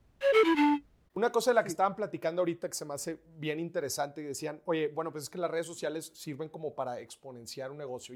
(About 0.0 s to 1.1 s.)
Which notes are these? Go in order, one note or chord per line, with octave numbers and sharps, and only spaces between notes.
C#5
A4
E4
D4